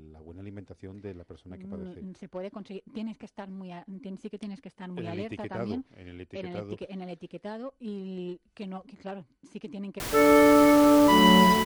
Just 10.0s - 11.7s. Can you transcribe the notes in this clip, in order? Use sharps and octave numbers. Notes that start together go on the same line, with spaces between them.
D4 A4
F#3 A3 B5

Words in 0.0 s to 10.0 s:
la buena alimentación de la persona que padece. Mm, se puede conseguir, tienes que estar muy, sí que tienes que estar muy alerta también. en el etiquetado, en el, etiquetado y que no, que claro, sí que tienen que